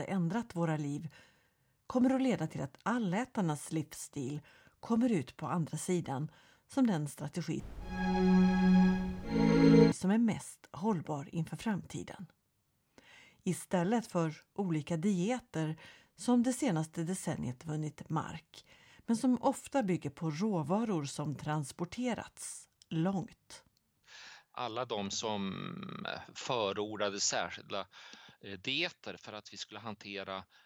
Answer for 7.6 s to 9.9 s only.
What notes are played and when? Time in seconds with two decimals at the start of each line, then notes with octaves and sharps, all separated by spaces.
7.79 F#3 G#5
9.20 E3 A3 C#4 A#4 C7